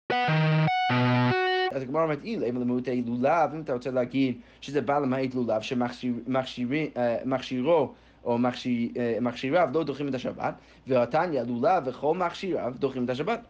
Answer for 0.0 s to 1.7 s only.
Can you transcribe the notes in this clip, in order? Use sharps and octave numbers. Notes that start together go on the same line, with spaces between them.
B4 F#5
D#3
F#5
B2
F#4